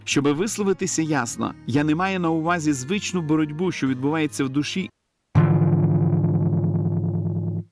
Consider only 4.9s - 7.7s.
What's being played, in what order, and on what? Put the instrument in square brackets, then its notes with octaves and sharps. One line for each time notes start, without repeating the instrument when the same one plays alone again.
[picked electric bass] G#2 D3 E3 F3